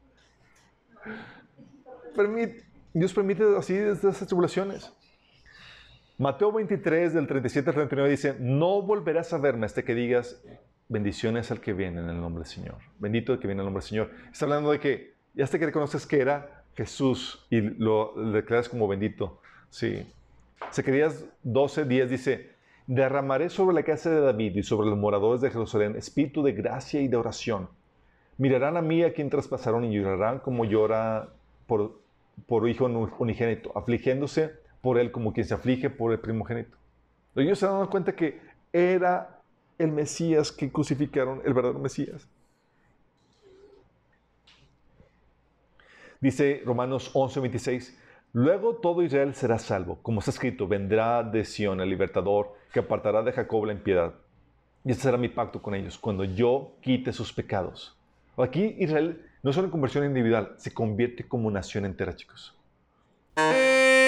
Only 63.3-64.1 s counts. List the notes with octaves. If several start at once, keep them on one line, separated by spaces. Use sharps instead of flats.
D#3
C4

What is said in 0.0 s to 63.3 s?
Dios permite así estas tribulaciones. Mateo 23, del 37 al 39 dice, no volverás a verme hasta que digas, bendiciones al que viene en el nombre del Señor. Bendito el que viene en el nombre del Señor. Está hablando de que ya hasta que reconoces que era Jesús y lo, declaras como bendito. Sí. Zacarías 12, 10 dice, derramaré sobre la casa de David y sobre los moradores de Jerusalén espíritu de gracia y de oración. Mirarán a mí a quien traspasaron y llorarán como llora por, por hijo unigénito, afligiéndose por él como quien se aflige por el primogénito. Ellos se dan cuenta que era el Mesías que crucificaron, el verdadero Mesías. Dice Romanos 11:26, luego todo Israel será salvo, como está escrito, vendrá de Sión el libertador que apartará de Jacob la impiedad. Y este será mi pacto con ellos, cuando yo quite sus pecados. Aquí Israel no solo en conversión individual, se convierte como nación entera, chicos.